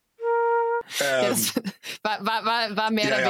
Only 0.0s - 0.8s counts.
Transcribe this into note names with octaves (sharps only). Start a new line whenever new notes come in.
A#4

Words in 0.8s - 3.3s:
Ähm, ja, war, war, war, war mehr ja, oder ja.